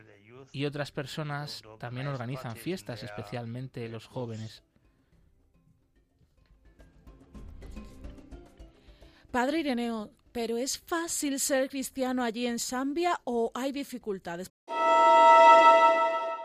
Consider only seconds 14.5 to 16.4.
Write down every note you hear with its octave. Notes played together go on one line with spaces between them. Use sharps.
E5 A#5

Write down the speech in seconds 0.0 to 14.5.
Y otras personas también organizan fiestas, especialmente los jóvenes. Padre Ireneo, ¿pero es fácil ser cristiano allí en Zambia o hay dificultades?